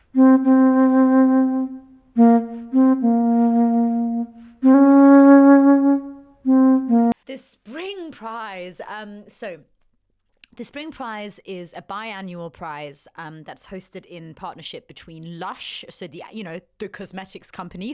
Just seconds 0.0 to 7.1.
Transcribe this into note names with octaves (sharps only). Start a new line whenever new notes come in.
C4
C4
A#3
C4
A#3
C4
C#4
C4
A#3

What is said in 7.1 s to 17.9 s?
the Spring Prize. Um, so. The Spring Prize is a biannual prize um, that's hosted in partnership between Lush, so the you know the cosmetics company.